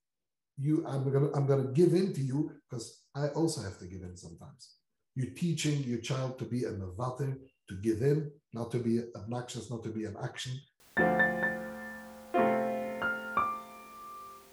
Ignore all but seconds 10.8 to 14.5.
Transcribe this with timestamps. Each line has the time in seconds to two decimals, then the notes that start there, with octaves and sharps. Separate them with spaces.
10.97 D2 D3 F3 C4 A6
11.19 A6
11.43 A6
12.34 C3 A3 C4 F4
13.02 F6
13.37 D6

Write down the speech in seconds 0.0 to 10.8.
you I'm gonna I'm gonna give in to you because I also have to give in sometimes. You're teaching your child to be a mavater, to give in, not to be obnoxious, not to be an akshan.